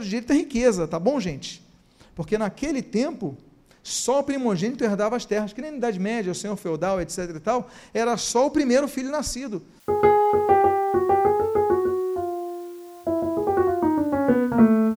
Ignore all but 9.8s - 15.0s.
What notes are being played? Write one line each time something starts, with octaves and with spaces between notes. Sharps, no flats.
G#4
G#4
G#4
G4
G4
F#4
G4
G#4
A4
G#4
F#4
F#4
F4
E4
E4
G#4
G4
F#4
F4
D#4
D4
C#4
B3
A#3
A3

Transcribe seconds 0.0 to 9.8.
o direito da riqueza, tá bom, gente? Porque naquele tempo, só o primogênito herdava as terras, que nem na Idade Média, o senhor feudal, etc. e tal, era só o primeiro filho nascido.